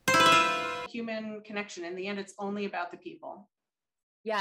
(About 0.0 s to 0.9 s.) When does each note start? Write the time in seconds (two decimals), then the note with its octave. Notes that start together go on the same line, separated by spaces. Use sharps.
0.08 C5
0.14 E4
0.20 B4
0.26 E5
0.32 F4